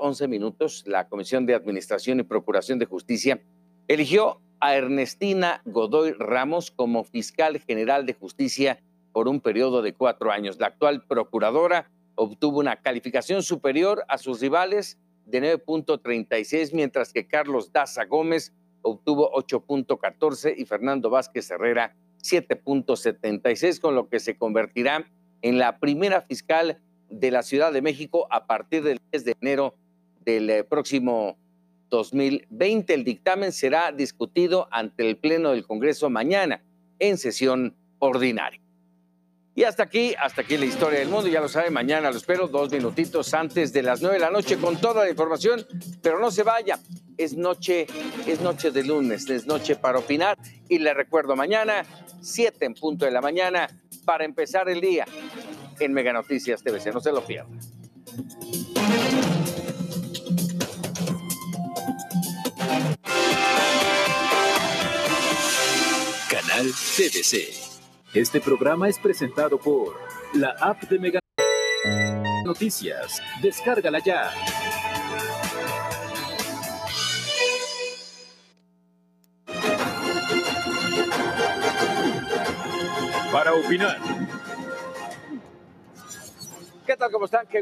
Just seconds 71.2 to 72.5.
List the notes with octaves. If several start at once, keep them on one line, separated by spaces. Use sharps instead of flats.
A4 B4 C#5 B6
G#2
A#5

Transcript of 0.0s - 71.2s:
11 minutos, la Comisión de Administración y Procuración de Justicia eligió a Ernestina Godoy Ramos como fiscal general de justicia por un periodo de cuatro años. La actual procuradora obtuvo una calificación superior a sus rivales de 9.36, mientras que Carlos Daza Gómez obtuvo 8.14 y Fernando Vázquez Herrera 7.76, con lo que se convertirá en la primera fiscal de la Ciudad de México a partir del 10 de enero del eh, próximo 2020. El dictamen será discutido ante el Pleno del Congreso mañana en sesión ordinaria. Y hasta aquí, hasta aquí la historia del mundo. Ya lo sabe, mañana lo espero dos minutitos antes de las nueve de la noche con toda la información. Pero no se vaya, es noche, es noche de lunes, es noche para opinar. Y le recuerdo mañana, siete en punto de la mañana, para empezar el día en Mega Noticias TVC. No se lo pierda. Canal TVC. Este programa es presentado por la app de Mega